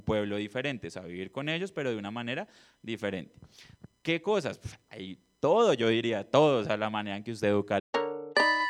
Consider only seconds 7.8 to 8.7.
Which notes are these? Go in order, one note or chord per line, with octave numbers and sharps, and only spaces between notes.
D3 A#4 C#5
D#4 D5 B5 A6